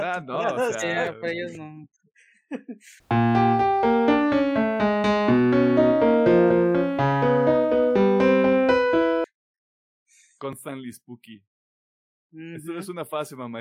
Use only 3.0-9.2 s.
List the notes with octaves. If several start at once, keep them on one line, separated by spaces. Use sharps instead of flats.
A#2
G4
G4
A#3
D4
C#4
A3
G#3
G#3
B2
C#4
D#4
A#3
F3
F3
C#4
C#3
B3
D#4
B3
G3
C4
C4
B4
E4